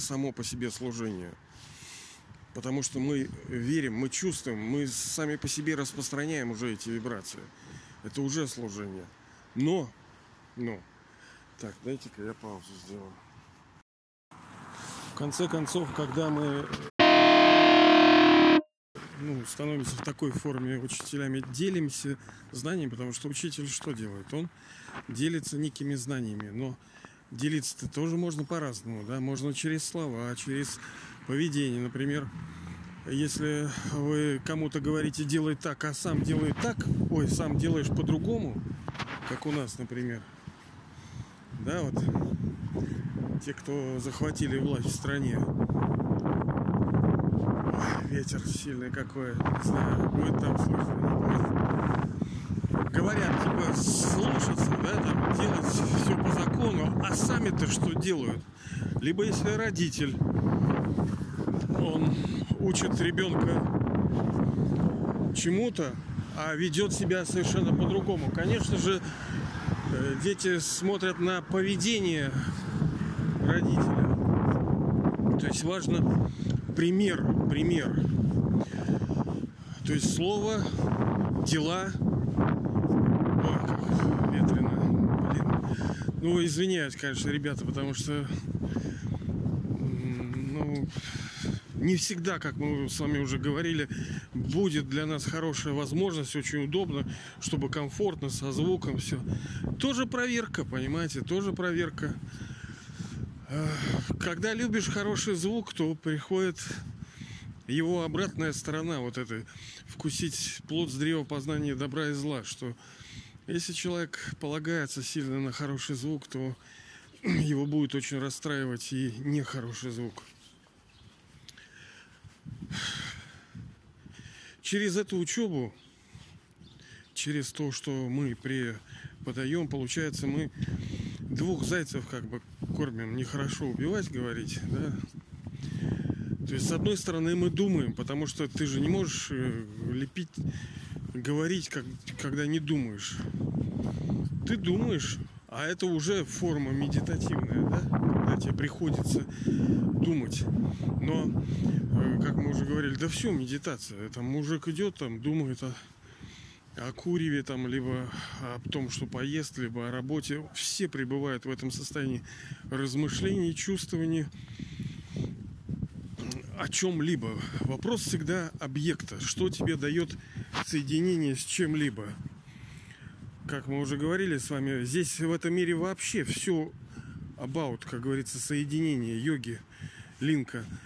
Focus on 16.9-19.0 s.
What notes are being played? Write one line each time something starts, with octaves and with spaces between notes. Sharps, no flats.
D#4 F4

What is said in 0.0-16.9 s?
само по себе служение. Потому что мы верим, мы чувствуем, мы сами по себе распространяем уже эти вибрации. Это уже служение. Но, но, так, дайте-ка я паузу сделаю конце концов, когда мы